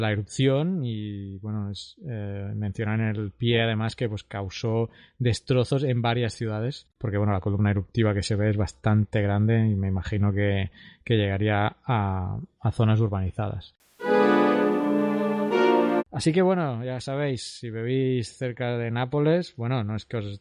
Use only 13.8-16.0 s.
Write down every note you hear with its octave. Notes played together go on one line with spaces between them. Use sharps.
D3 F3 G#3 B3 D4 G#4 B4
D3 G#3 D4
F3 A#3 D4 F#4 A#4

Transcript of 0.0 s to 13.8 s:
la erupción y bueno, es, eh, menciona en el pie además que pues causó destrozos en varias ciudades, porque bueno, la columna eruptiva que se ve es bastante grande y me imagino que, que llegaría a, a zonas urbanizadas.